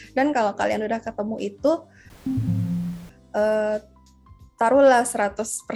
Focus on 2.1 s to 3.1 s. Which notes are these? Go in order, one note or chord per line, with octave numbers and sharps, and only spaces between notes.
C4
A2
F3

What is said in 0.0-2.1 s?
dan kalau kalian udah ketemu itu,